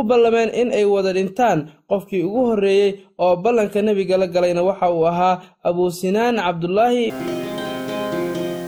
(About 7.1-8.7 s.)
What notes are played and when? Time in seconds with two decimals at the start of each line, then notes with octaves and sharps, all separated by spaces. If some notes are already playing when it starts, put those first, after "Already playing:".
Already playing: C3 G#3 F5
7.20 F3
7.28 D#5
7.43 G#3
7.58 G5
7.65 C3
7.88 G#3 D#5
8.12 F3
8.34 F3 D#5